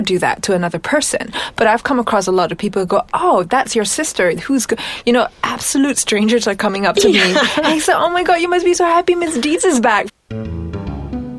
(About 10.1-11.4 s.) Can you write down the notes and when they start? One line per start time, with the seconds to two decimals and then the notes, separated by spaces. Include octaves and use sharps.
10.31 A2
10.45 E2
10.73 G2
10.87 C#2
11.13 B3